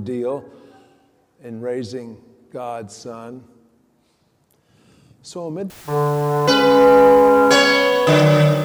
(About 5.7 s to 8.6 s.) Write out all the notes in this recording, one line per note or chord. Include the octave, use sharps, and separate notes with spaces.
D3
G#3 C#4 B4
B3 C#5
D3 F#3 D5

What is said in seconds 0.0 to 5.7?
deal in raising God's Son. So, amid